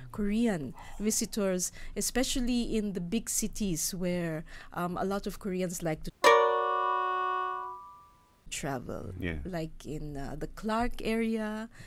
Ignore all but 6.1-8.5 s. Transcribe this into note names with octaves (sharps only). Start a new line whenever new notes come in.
F#4 A#4 C#5 D5 B5 D6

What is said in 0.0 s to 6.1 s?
Korean visitors, especially in the big cities where um, a lot of Koreans like to